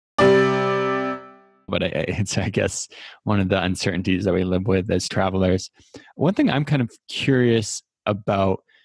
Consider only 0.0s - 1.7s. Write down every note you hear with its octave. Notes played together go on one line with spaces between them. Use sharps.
C3 G3 D5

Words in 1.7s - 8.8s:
but I, it's i guess one of the uncertainties that we live with as travelers. One thing i'm kind of curious about